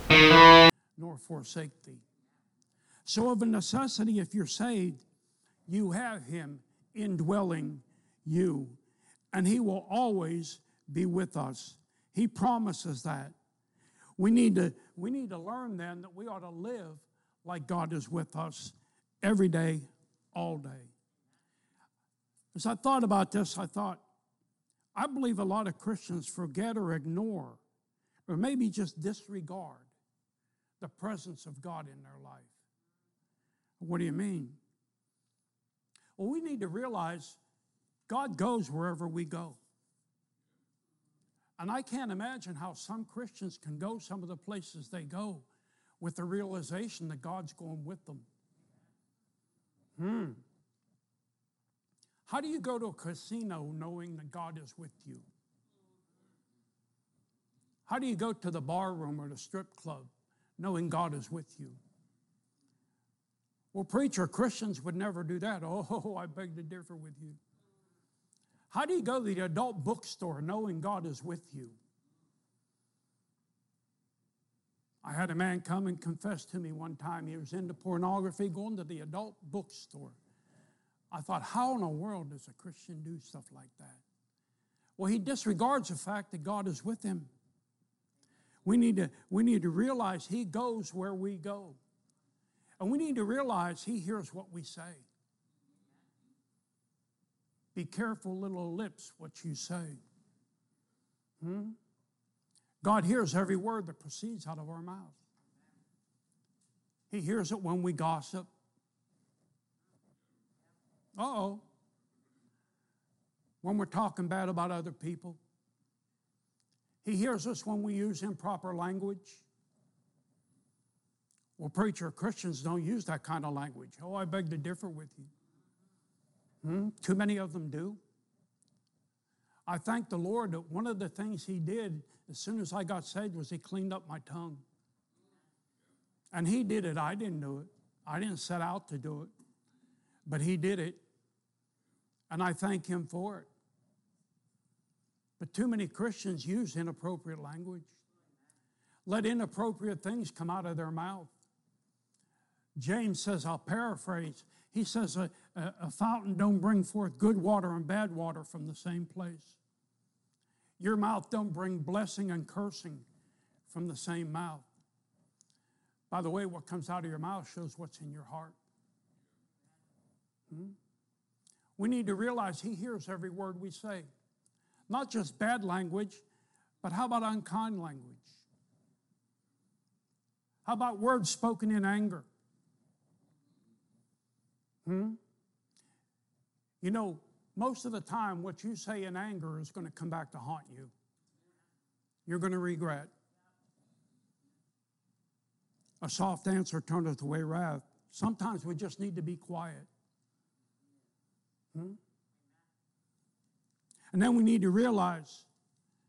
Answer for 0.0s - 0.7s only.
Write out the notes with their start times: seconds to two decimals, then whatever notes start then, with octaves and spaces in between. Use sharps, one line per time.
0.11 D#3
0.30 E3